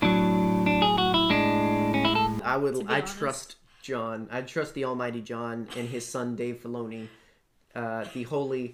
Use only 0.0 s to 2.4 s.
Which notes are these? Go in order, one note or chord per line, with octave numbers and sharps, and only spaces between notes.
A2 F#3 D4
D4
G#4
F#4
E4
A2 G#3 D4
C#4
E4
A4